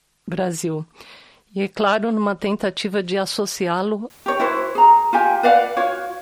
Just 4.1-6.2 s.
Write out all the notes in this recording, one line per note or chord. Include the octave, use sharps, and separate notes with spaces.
G4 C#5
E4 F#4 B4 C5
G#4 A#5
F4 G4 G#5
B4 D5 F5 F#5
F4 F#4 C#5 F5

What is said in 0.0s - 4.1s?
Brasil. E, é claro, numa tentativa de associá-lo